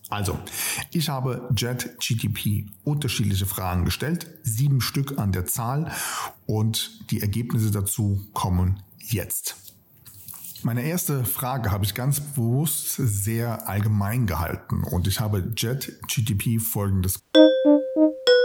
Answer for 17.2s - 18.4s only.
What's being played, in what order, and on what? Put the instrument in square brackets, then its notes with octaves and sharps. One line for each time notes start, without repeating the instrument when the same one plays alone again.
[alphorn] D#4 [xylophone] C5
[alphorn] D4
D#4
[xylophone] B4